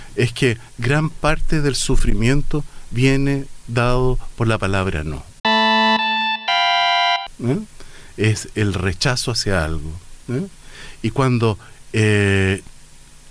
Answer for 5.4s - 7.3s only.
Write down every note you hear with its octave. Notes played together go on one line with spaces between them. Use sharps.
A3 A5 B5
A5
F5 G5 B5